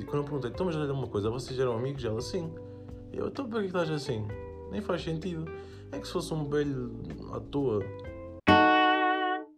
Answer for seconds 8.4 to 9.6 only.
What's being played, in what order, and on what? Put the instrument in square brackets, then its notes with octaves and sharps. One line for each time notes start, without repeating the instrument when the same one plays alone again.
[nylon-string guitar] D#4 A4 [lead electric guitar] F#4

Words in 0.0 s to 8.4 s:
quando eu perguntei, então, mas olha uma coisa, vocês eram amigos? Ela, sim. Eu, então, para que estás assim? Nem faz sentido. É que se fosse um velho à toa,